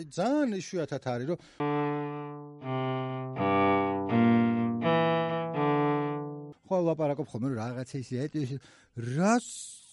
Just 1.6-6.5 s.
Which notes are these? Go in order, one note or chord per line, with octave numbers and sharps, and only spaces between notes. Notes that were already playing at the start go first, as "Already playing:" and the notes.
Already playing: D3
C3
G2
A#2
E3
D3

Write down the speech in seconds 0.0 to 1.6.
ძალიან იშვიათად არის რომ